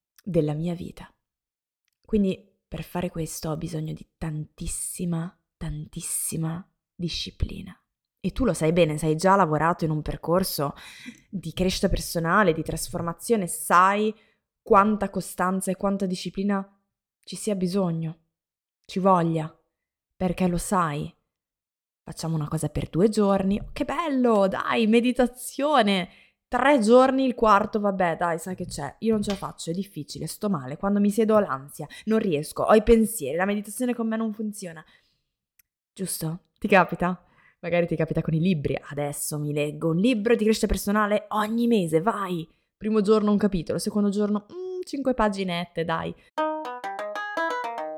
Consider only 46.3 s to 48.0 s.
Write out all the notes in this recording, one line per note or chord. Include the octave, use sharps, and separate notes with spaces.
D#4
B3
G3
G#3
G#4
E4
B4
A#3
D#3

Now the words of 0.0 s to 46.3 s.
della mia vita. Quindi per fare questo ho bisogno di tantissima, tantissima disciplina. E tu lo sai bene, sei già lavorato in un percorso di crescita personale, di trasformazione, sai quanta costanza e quanta disciplina ci sia bisogno, ci voglia, perché lo sai. Facciamo una cosa per due giorni, che bello, dai, meditazione. Tre giorni, il quarto, vabbè, dai, sai che c'è. Io non ce la faccio, è difficile, sto male. Quando mi siedo ho l'ansia, non riesco, ho i pensieri, la meditazione con me non funziona. Giusto? Ti capita? Magari ti capita con i libri. Adesso mi leggo un libro di crescita personale ogni mese, vai! Primo giorno un capitolo, secondo giorno mm, cinque paginette, dai.